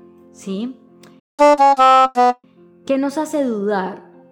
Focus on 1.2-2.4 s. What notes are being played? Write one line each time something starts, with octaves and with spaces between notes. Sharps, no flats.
D4
C#4
C4
B3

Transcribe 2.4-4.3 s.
¿Qué nos hace dudar?